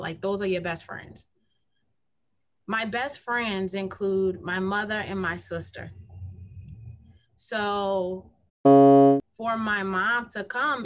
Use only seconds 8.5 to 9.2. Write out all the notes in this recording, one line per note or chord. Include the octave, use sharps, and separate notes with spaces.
C#3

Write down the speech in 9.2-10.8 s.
for my mom to come,